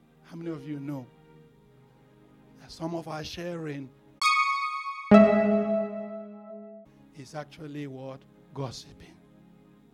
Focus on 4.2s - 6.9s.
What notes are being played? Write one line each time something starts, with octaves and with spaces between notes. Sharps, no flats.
C#6 D#6 C#7
G#3 E5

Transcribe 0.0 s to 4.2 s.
How many of you know? that Some of our sharing